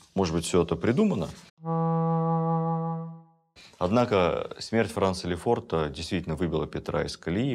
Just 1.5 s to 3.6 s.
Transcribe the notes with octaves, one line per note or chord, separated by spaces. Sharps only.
E3